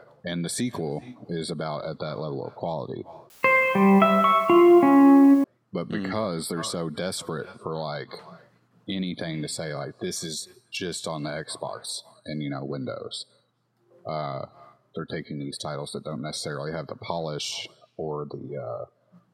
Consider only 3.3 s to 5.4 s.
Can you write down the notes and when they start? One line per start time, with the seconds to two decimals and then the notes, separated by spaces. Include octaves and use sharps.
3.44 C5
3.75 G3
4.02 E5
4.24 C#6
4.50 F4
4.83 C#4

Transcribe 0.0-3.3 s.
and the sequel is about at that level of quality.